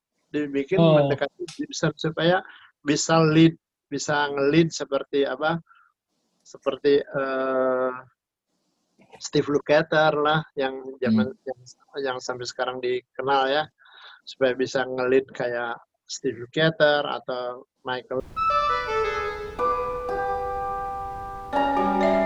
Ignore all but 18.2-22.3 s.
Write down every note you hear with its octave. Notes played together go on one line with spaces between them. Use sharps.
E6
D5
B4
A4
G#4
B4 D6
G4
C#4 D5 A#5
G3 F#4
D5 E5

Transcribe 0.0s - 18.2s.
dibikin oh. mendekati bisa supaya bisa lead, bisa ngelid seperti apa? Seperti uh, Steve Lukather lah yang zaman hmm. yang, yang sampai sekarang dikenal ya supaya bisa ngelid kayak Steve Lukather atau Michael